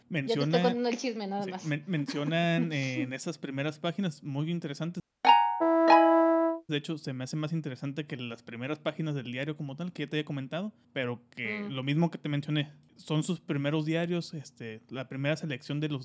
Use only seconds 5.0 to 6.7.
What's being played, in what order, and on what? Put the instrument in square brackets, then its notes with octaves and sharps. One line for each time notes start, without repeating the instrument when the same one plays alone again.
[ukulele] F#5 G#5 A#5
[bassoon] E4
[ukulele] D#5 G#5 B5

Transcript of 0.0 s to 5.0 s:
Menciona, ya te estoy el chisme nada más. mencionan en esas primeras páginas muy interesantes.